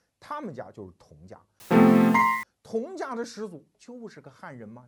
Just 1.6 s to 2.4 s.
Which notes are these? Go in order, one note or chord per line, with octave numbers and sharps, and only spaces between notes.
C3 F3 A3 B3 C4 A4
A#5 C6 B6 C7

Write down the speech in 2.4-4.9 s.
佟家的始祖就是个汉人吗？